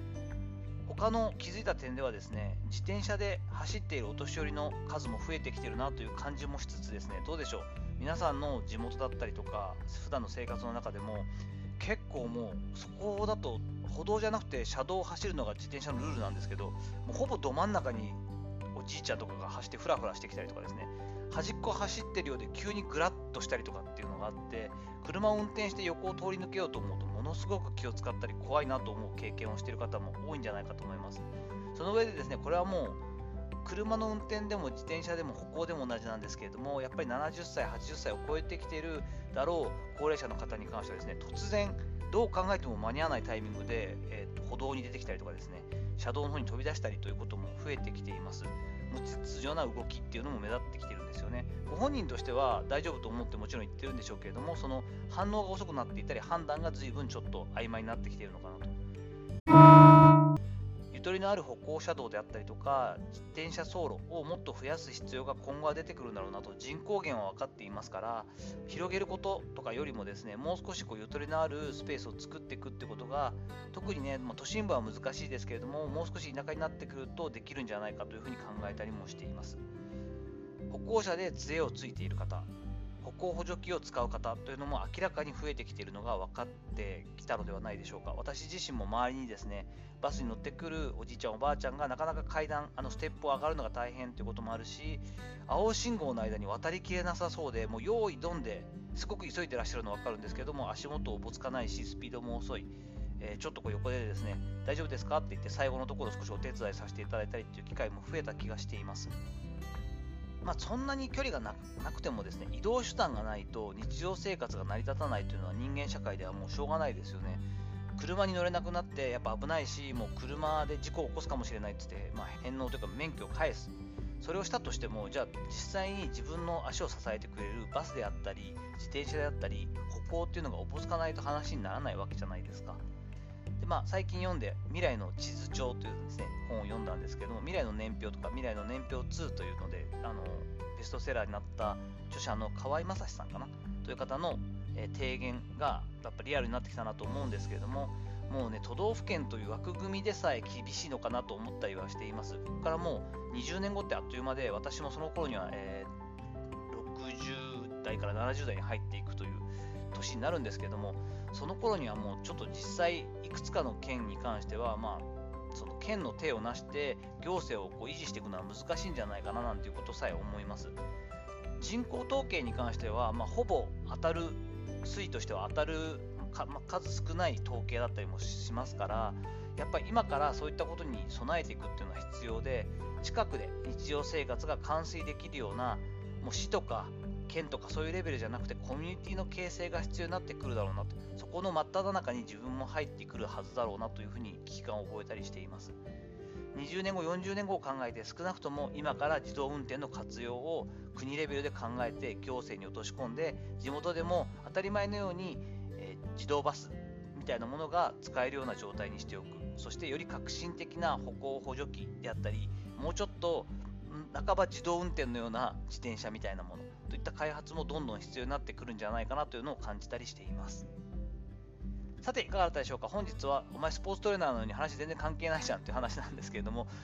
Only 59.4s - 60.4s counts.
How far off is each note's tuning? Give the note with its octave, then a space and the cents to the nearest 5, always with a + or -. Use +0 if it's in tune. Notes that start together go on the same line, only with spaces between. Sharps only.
D3 +30 E4 -35